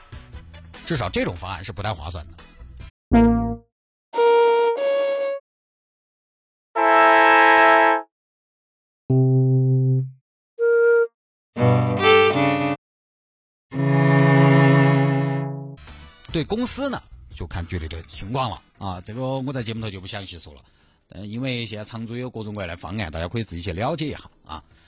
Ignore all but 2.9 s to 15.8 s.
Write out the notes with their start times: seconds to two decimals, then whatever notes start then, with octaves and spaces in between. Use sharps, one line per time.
3.11 A1 A#3
4.15 A#4
4.79 C#5
6.78 E4 A4 C5 E5 G#5 A#5
9.10 C3
10.58 A#4
11.57 G2 B2
12.00 G4 A4
12.33 C#3 D4
13.76 C#3 E3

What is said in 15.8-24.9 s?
对公司呢，就看具体的情况了啊。这个我在节目头就不详细说了，嗯，因为现在长租有各种各样的方案，大家可以自己去了解一下啊。